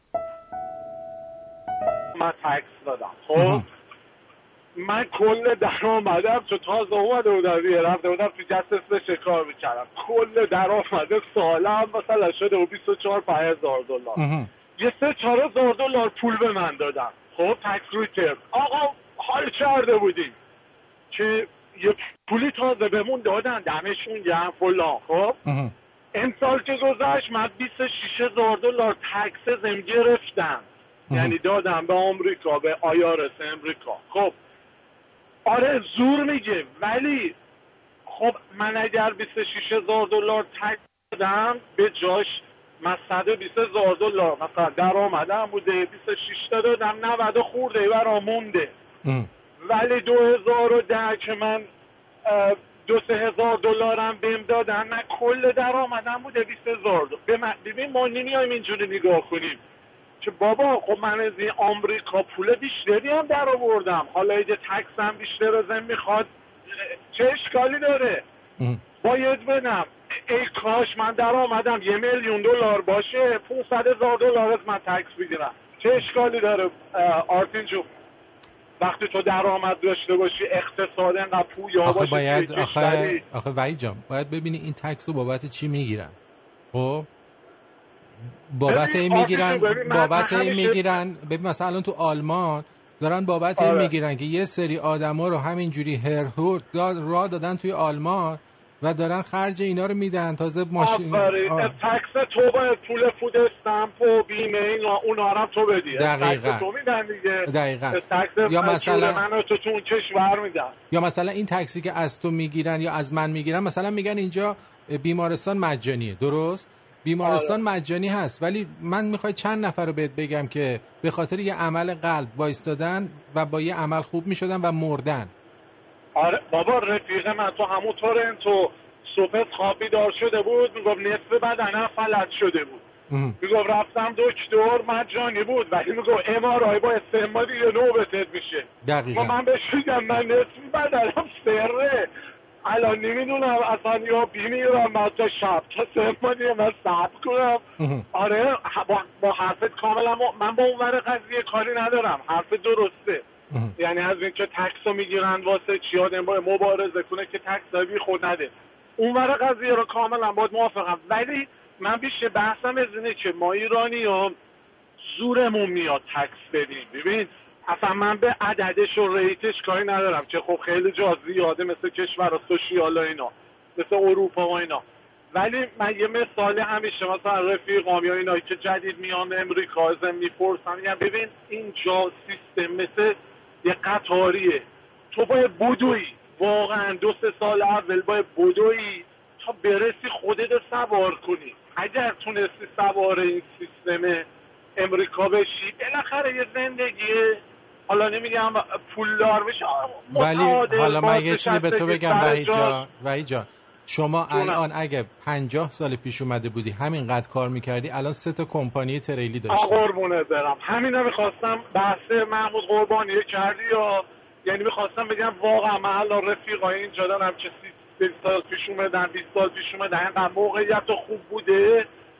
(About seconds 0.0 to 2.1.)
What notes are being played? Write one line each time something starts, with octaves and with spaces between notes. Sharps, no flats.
E5
F#5
F#5
D#5
E5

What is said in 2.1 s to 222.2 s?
من تکس دادم. خب؟ من کل درآمدم چون تازه اومده بودم یه رفته بودم تو جستس شکار می‌کردم؟ کل درآمده سالم مثلا شده و 24 هزار دلار. یه سه چهار هزار دلار پول به من دادن. خب تکس ریترن. آقا حال کرده بودیم که یه پولی تازه بهمون دادن دمشون گرم فلان. خب؟ امسال که گذشت من 26 هزار دلار تکس زم گرفتم. یعنی دادم به آمریکا به آیارس امریکا. خب؟ آره زور میگه. ولی خب من اگر 26 هزار دلار تکس دادم به جاش من 120 هزار دلار. مثلا درآمدم بوده. 26 تا دادم. 90 خورده برام مونده ولی 2010 که من دو سه هزار دلارم بهم دادن من کل درآمدم بوده 20 هزار. دلار. ببین ما نمیایم اینجوری نگاه کنیم. که بابا خب من از این آمریکا پول بیشتری هم در آوردم. حالا اگه تکس هم بیشتر ازم می‌خواد. چه اشکالی داره؟ باید بدم ای کاش من در آمدم. یه میلیون دلار باشه. 500 هزار دلار از من تکس بگیرم چه اشکالی داره؟ آرتین جون. وقتی تو درآمد داشته باشی اقتصاد انقدر پویا آخه باشه باید آخه. آخه وحید جان باید ببینی این تکس رو بابت چی می‌گیرن. خب؟ بابت این می‌گیرن بابت این می‌گیرن ببین مثلا الان تو آلمان دارن بابت این آره. می‌گیرن که یه سری آدما رو همینجوری داد را دادن توی آلمان. دارن خرج اینا رو میدن. تازه ماشین آفرین. تکس تو باید پول فود استمپ و بیمه اینا اونا رو تو بدی. دقیقاً. تو میدن دیگه. دقیقاً. یا مثلا- من و تو تو اون کشور میدن. یا مثلا این تاکسی که از تو می‌گیرن یا از من می‌گیرن مثلا میگن اینجا بیمارستان مجانیه. درست؟ بیمارستان آره. مجانی هست. ولی من می‌خوای چند نفر رو بهت بگم که به خاطر یه عمل قلب وایستادن و با یه عمل خوب می‌شدن و مردن. آره بابا رفیق من تو همون تورنتو صبح خوابی دار شده بود می‌گفت نصف بدنم فلج شده بود. می‌گفت رفتم دکتر مجانی بود. ولی می‌گفت امارای با استعمال دیگه نوبتت میشه. دقیقاً. من بهش میگم من نصف بدنم سره. الان نمی‌دونم اصلا یا بیمیرم من تا شب. تا دیگه من صبر کنم. آره با, با حرفت کاملا من با اون ور قضیه کاری ندارم. حرف درسته. یعنی از اینکه تکس رو می‌گیرن واسه چی آدم باید مبارزه کنه که تکس بی خود نده. اون ور قضیه رو کاملا باید موافقم. ولی من بیشتر بحثم از اینه که ما ایرانی هم زورمون میاد تکس بدیم. ببین اصلا من به عددش و ریتش کاری ندارم که خب خیلی جا زیاده مثل کشور سوشیال اینا مثل اروپا و اینا. ولی من یه مثال همیشه مثلا رفیقام یا اینایی که جدید میان امریکا ازم می‌پرسن میگم ببین اینجا سیستم مثل یه قطاریه. تو باید بدوی واقعا دو سه سال اول باید بدوی تا برسی خودت رو سوار کنی. اگر تونستی سوار این سیستم امریکا بشی بالاخره یه زندگیه. حالا نمیگم پولدار بشه ولی حالا من یه چیزی به تو بگم وحید. جان وحید جان. شما. الان اگه پنجاه سال پیش اومده بودی همینقدر کار می‌کردی الان سه تا کمپانی تریلی داشتی. قربونه برم. همینا می‌خواستم بحث محمود قربانی کردی یا؟ یعنی می‌خواستم بگم واقعا من الان رفیقای اینجا دارم که سی سال پیش اومدن 20 سال پیش اومدن اینقدر موقعیت خوب بوده